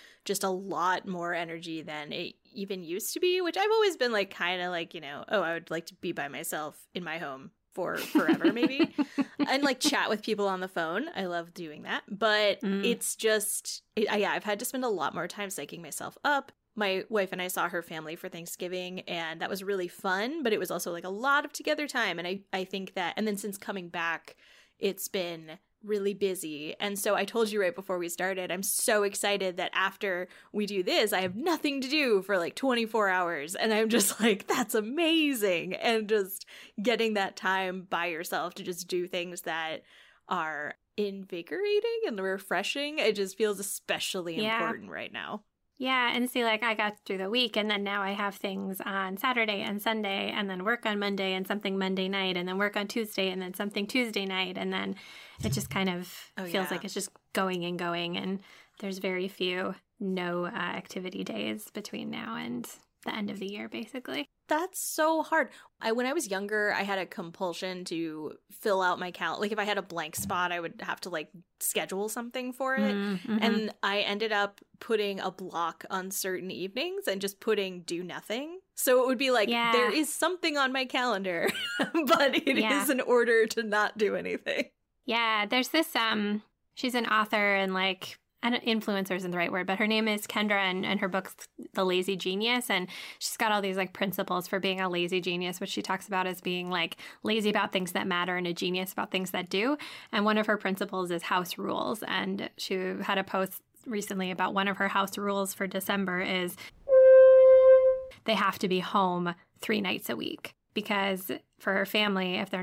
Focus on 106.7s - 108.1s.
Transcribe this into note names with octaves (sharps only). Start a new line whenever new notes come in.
C5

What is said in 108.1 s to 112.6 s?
they have to be home three nights a week because for her family, if they're